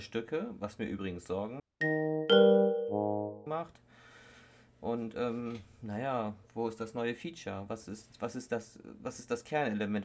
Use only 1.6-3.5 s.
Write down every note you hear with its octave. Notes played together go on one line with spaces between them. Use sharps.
D#3 A#6
G3 A#4 B4
G#2